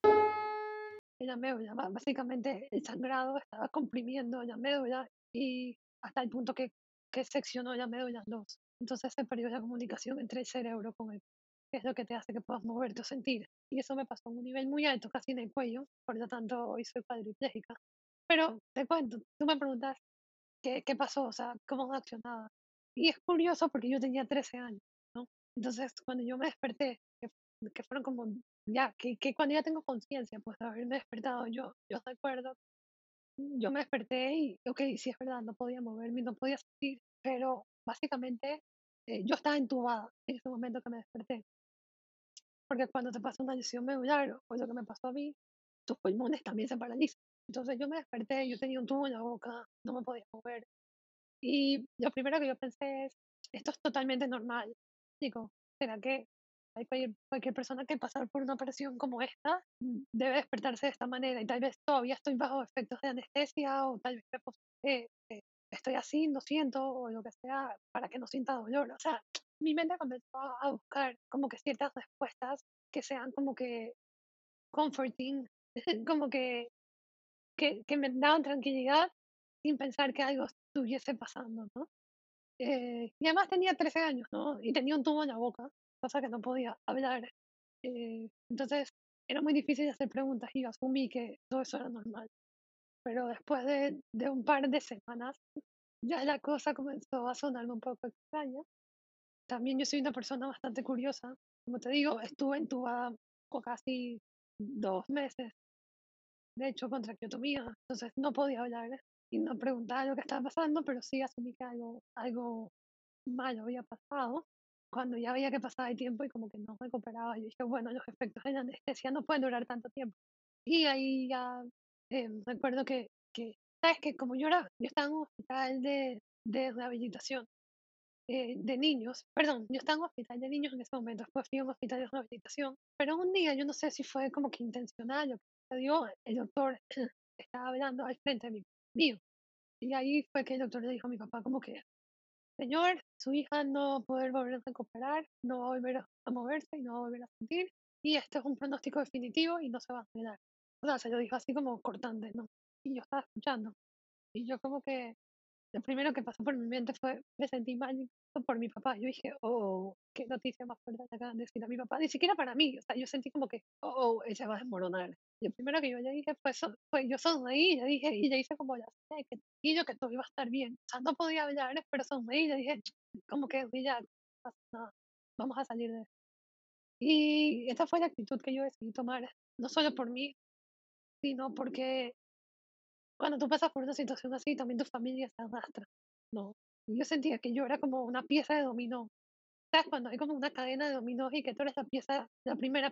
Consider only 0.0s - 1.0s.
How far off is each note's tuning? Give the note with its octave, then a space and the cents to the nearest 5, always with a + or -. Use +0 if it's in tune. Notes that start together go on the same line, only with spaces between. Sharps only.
G#4 +40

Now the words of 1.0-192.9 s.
en la médula. Básicamente el sangrado estaba comprimiendo la médula y hasta el punto que, que seccionó la médula en dos. Entonces se perdió la comunicación entre el cerebro con el que es lo que te hace que puedas moverte o sentir. Y eso me pasó a un nivel muy alto, casi en el cuello, por lo tanto hoy soy cuadriplégica. Pero te cuento, tú me preguntas qué, qué pasó, o sea, cómo reaccionaba. Y es curioso porque yo tenía 13 años, ¿no? Entonces, cuando yo me desperté, que, que fueron como, ya, que, que cuando ya tengo conciencia, pues de haberme despertado, yo, yo recuerdo, yo me desperté y, ok, sí es verdad, no podía moverme, no podía sentir, pero básicamente eh, yo estaba entubada en ese momento que me desperté. Porque cuando te pasa una lesión medular, o lo que me pasó a mí, tus pulmones también se paralizan. Entonces yo me desperté, yo tenía un tubo en la boca, no me podía mover. Y lo primero que yo pensé es, esto es totalmente normal. Digo, ¿será que hay cualquier, cualquier persona que pasar por una operación como esta debe despertarse de esta manera? Y tal vez todavía estoy bajo efectos de anestesia o tal vez eh, eh, estoy así, no siento o lo que sea para que no sienta dolor. O sea, mi mente comenzó a buscar como que ciertas respuestas que sean como que comforting, como que, que, que me daban tranquilidad sin pensar que algo estuviese pasando, ¿no? Eh, y además tenía 13 años, ¿no? Y tenía un tubo en la boca, cosa que no podía hablar. Eh, entonces era muy difícil hacer preguntas y yo asumí que todo eso era normal. Pero después de, de un par de semanas, ya la cosa comenzó a sonarme un poco extraña. También yo soy una persona bastante curiosa. Como te digo, estuve entubada por casi dos meses. De hecho, con traqueotomía. Entonces no podía hablar y no preguntaba lo que estaba pasando, pero sí asumí que algo, algo malo había pasado. Cuando ya veía que pasaba el tiempo y como que no recuperaba, yo dije, bueno, los efectos de la anestesia no pueden durar tanto tiempo. Y ahí ya eh, recuerdo que, que, sabes que como yo era, yo estaba en un hospital de, de rehabilitación eh, de niños, perdón, yo estaba en un hospital de niños en ese momento, después fui a un hospital de rehabilitación, pero un día, yo no sé si fue como que intencional o que sucedió, el doctor estaba hablando al frente de mí, mío, y ahí fue que el doctor le dijo a mi papá como que, señor, su hija no va a poder volver a recuperar, no va a volver a moverse y no va a volver a sentir, y este es un pronóstico definitivo y no se va a arreglar. O sea, se lo dijo así como cortante, ¿no? y yo estaba escuchando. Y yo como que lo primero que pasó por mi mente fue, me sentí mal por mi papá. Yo dije, oh, qué noticia más fuerte le acaban de decir a mi papá. Ni siquiera para mí. O sea, yo sentí como que, oh, ella va a desmoronar. Y lo primero que yo ya dije fue, so, fue yo sonreí, y ya dije, y ya hice como ya sé, que yo que todo iba a estar bien. O sea, no podía hablar, pero sonreí, y ya dije, como que ya, no, vamos a salir de. Y esta fue la actitud que yo decidí tomar, no solo por mí, sino porque cuando tú pasas por una situación así, también tu familia se arrastra, ¿no? Y yo sentía que yo era como una pieza de dominó. ¿Sabes? Cuando hay como una cadena de dominó y que tú eres la pieza, la primera